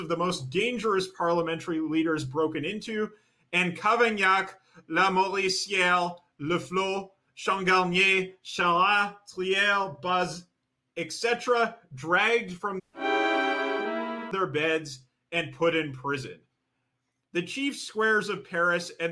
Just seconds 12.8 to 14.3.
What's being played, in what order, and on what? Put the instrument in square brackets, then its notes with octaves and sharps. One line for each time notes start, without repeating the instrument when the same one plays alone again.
[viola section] C#4 D#4 E4 G4 G#4 G5
A#3 E4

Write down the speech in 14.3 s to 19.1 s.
their beds and put in prison. The chief squares of Paris and